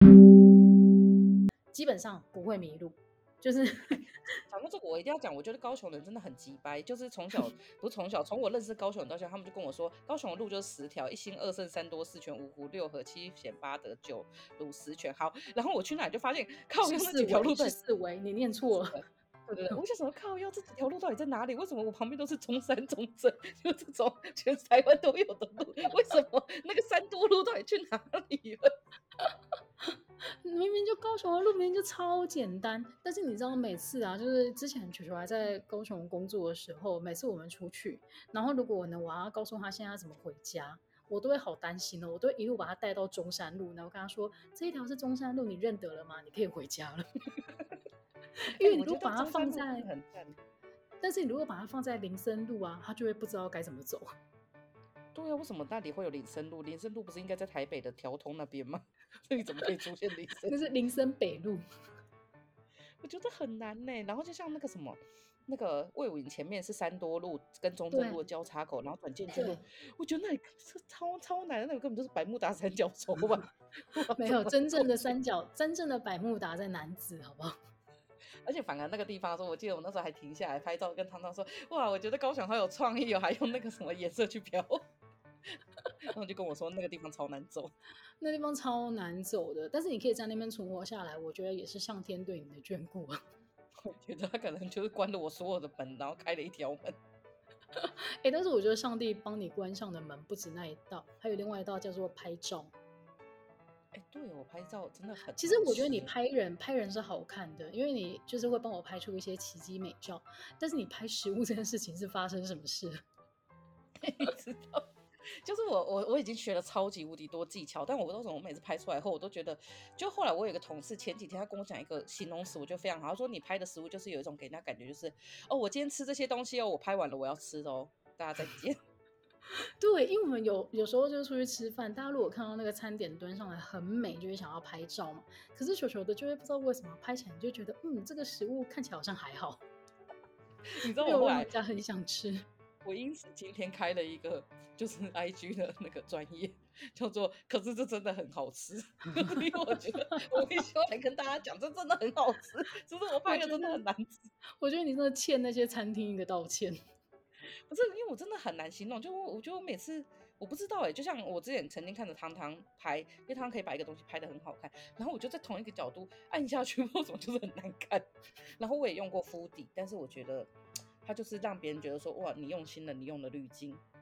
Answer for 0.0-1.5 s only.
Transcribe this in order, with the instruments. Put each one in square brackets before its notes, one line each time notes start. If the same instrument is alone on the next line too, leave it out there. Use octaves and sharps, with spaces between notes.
[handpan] G3 C4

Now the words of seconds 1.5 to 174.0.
基本上不会迷路。就是讲到这个，我一定要讲。我觉得高雄人真的很鸡掰，就是从小不是从小，从我认识高雄人到现在，他们就跟我说，高雄的路就是十条：一心二圣三多四全五湖六合七险八得九鲁十全。好，然后我去哪里就发现靠几条路都是四维，你念错了。对对对，我 想说靠要这几条路到底在哪里？为什么我旁边都是中山中正，就这种全台湾都有的路？为什么那个三多路到底去哪里了？明明就高雄的路明明就超简单，但是你知道每次啊，就是之前球球还在高雄工作的时候，每次我们出去，然后如果我能我要告诉他现在要怎么回家，我都会好担心哦，我都会一路把他带到中山路，然后跟他说这一条是中山路，你认得了吗？你可以回家了。因为你如果把它放在，但是你如果把它放在林森路啊，他就会不知道该怎么走。对啊，为什么那里会有林森路？林森路不是应该在台北的条通那边吗？这里怎么可以出现林森？那是林森北路，我觉得很难呢。然后就像那个什么，那个魏武营前面是三多路跟中正路的交叉口，然后转进去路，我觉得那里是超超难的，那个根本就是百慕达三角洲吧？没有真正的三角，真正的百慕达在南子，好不好？而且反而那个地方说，我记得我那时候还停下来拍照，跟汤汤说：“哇，我觉得高雄好有创意哦，还用那个什么颜色去标。”然后就跟我说那个地方超难走，那地方超难走的。但是你可以在那边存活下来，我觉得也是上天对你的眷顾啊。我觉得他可能就是关了我所有的门，然后开了一条门。哎、欸，但是我觉得上帝帮你关上的门不止那一道，还有另外一道叫做拍照。哎、欸，对我拍照真的很……其实我觉得你拍人拍人是好看的，因为你就是会帮我拍出一些奇迹美照。但是你拍食物这件事情是发生什么事？你知道？就是我我我已经学了超级无敌多技巧，但我不知道为什么我每次拍出来后，我都觉得，就后来我有一个同事前几天他跟我讲一个形容词，我觉得非常好，他说你拍的食物就是有一种给人家感觉就是，哦，我今天吃这些东西哦，我拍完了我要吃哦，大家再见。对，因为我们有有时候就是出去吃饭，大家如果看到那个餐点端上来很美，就会想要拍照嘛。可是球球的就会不知道为什么拍起来你就觉得，嗯，这个食物看起来好像还好。你知道我后来家很想吃。我因此今天开了一个 就是 IG 的那个专业，叫做“可是这真的很好吃”，因为我觉得我必须要来跟大家讲，这真的很好吃， 只是我拍的真的很难吃。我觉得你真的欠那些餐厅一个道歉。不是，因为我真的很难形容，就我我觉得我每次我不知道哎，就像我之前曾经看着汤汤拍，因为汤汤可以把一个东西拍得很好看，然后我就在同一个角度按下去， 为什么就是很难看？然后我也用过敷底，但是我觉得。它就是让别人觉得说，哇，你用心了，你用了滤镜